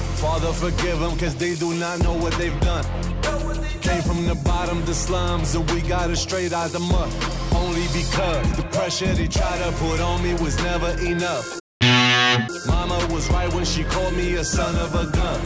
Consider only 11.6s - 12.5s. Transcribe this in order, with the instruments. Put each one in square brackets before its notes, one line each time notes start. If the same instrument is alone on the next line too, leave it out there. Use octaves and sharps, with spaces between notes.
[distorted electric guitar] B2 B3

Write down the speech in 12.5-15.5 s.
Mama was right when she called me a son of a gun.